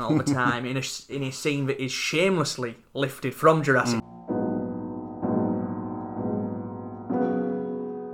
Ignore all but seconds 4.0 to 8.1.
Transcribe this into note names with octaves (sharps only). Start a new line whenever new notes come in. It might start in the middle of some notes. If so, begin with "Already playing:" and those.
Already playing: A#1
A#1 G#2 F#3 B3 D#4
A#1 G#2 F#3 B3 D#4
A#1 G#2 F#3 B3 D#4
C#3 F#3 B3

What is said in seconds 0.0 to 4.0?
all the time in a in a scene that is shamelessly lifted from Jurassic